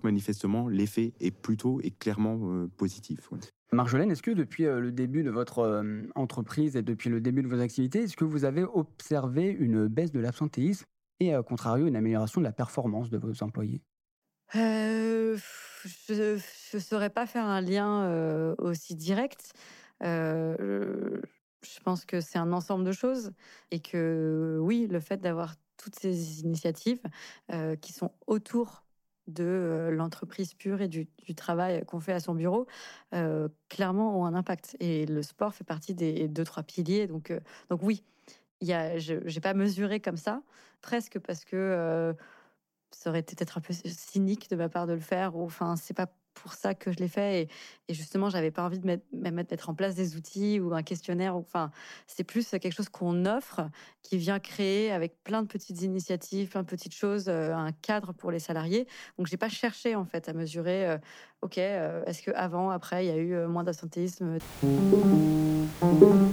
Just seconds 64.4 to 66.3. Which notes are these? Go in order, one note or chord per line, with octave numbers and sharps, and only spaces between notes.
C#3
G3
G#3
G3
D#3
F3
D#3
G#3
G3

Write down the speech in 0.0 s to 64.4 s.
que manifestement l'effet est plutôt et clairement euh, positif. Marjolaine, est-ce que depuis euh, le début de votre euh, entreprise et depuis le début de vos activités, est-ce que vous avez observé une baisse de l'absentéisme et, à contrario, une amélioration de la performance de vos employés? Euh, Je ne saurais pas faire un lien euh, aussi direct. Euh, je pense que c'est un ensemble de choses et que oui, le fait d'avoir toutes ces initiatives euh, qui sont autour de euh, l'entreprise pure et du, du travail qu'on fait à son bureau, euh, clairement ont un impact. Et le sport fait partie des deux, trois piliers. Donc, donc oui, il y a, je n'ai pas mesuré comme ça, presque parce que ça aurait été peut-être un peu cynique de ma part de le faire. Ou, enfin, c'est pas pour ça que je l'ai fait. Et, et justement, j'avais pas envie de mettre, mettre en place des outils ou un questionnaire. Enfin, c'est plus quelque chose qu'on offre, qui vient créer avec plein de petites initiatives, plein de petites choses, euh, un cadre pour les salariés. Donc, j'ai pas cherché en fait à mesurer. Euh, ok, euh, est-ce que avant, après, il y a eu moins d'absentéisme,